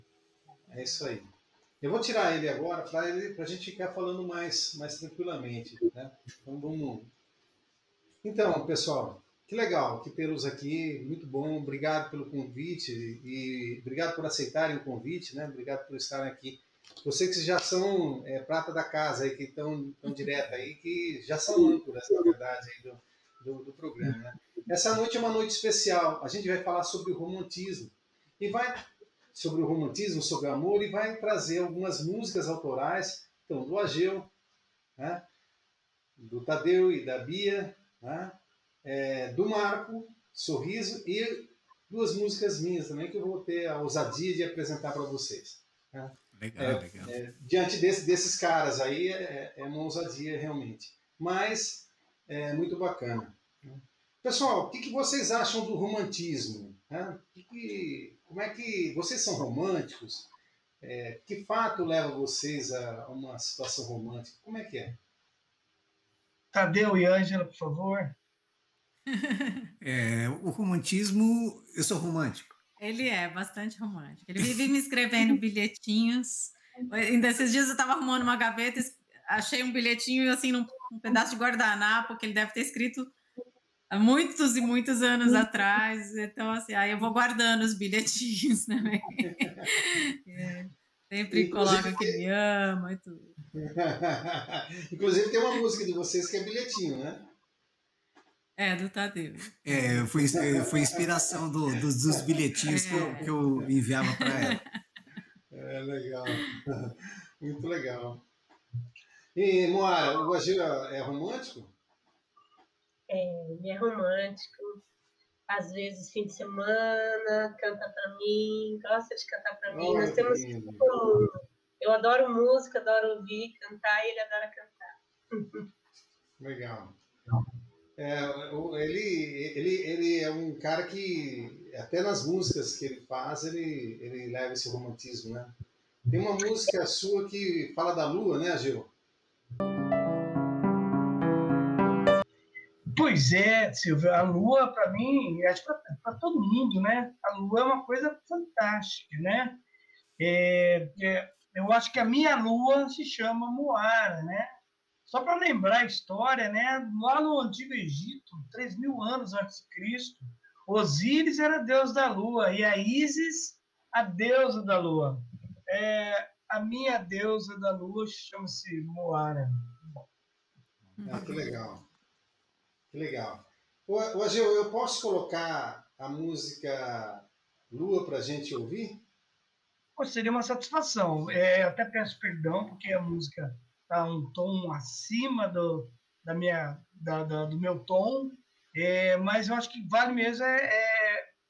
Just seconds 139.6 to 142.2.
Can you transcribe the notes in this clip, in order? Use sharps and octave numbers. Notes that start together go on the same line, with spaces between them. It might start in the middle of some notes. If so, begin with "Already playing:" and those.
Already playing: C#3 G3 D5
C#3
E5
E3
C#3
G3
C#3
E3
C#3
G3
D5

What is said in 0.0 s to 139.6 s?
É isso aí. Eu vou tirar ele agora para a gente ficar falando mais, mais tranquilamente, né? Então vamos. Então, pessoal, que legal que tê-los aqui, muito bom. Obrigado pelo convite e obrigado por aceitarem o convite, né? Obrigado por estarem aqui vocês que já são é, prata da casa aí, que estão tão direto aí, que já são âncoras, na verdade, aí do, do, do, programa. Né? Essa noite é uma noite especial. A gente vai falar sobre o romantismo. E vai sobre o romantismo, sobre o amor, e vai trazer algumas músicas autorais, então, do Ageu, né? do Tadeu e da Bia, né? É, do Marco, Sorriso, e duas músicas minhas também, que eu vou ter a ousadia de apresentar para vocês. Né? Legal, é, legal. É, diante desse, desses caras aí, é, é, uma ousadia realmente. Mas é muito bacana. Pessoal, o que, que vocês acham do romantismo? Né? Que que, como é que vocês são românticos? É, que fato leva vocês a uma situação romântica? Como é que é? Tadeu e Ângela, por favor. É, o romantismo, eu sou romântico. Ele é bastante romântico. Ele vive me escrevendo bilhetinhos. Ainda esses dias eu estava arrumando uma gaveta, achei um bilhetinho assim num um pedaço de guardanapo que ele deve ter escrito há muitos e muitos anos atrás. Então, assim, aí eu vou guardando os bilhetinhos também. É, sempre coloca que me ama e tudo. Inclusive tem uma música de vocês que é bilhetinho, né? É, do Tadeu. É, foi, foi inspiração do, do, dos bilhetinhos é. que, eu, que eu enviava para ela. É, legal. Muito legal. E, Moara, o Agir é romântico? É, ele é romântico. Às vezes, fim de semana, canta para mim, gosta de cantar para mim. Nós temos lindo. Eu adoro música, adoro ouvir, cantar, e ele adora cantar. Legal. É, ele, ele, ele é um cara que, até nas músicas que ele faz, ele, ele leva esse romantismo, né? Tem uma música sua que fala da lua, né, Gil?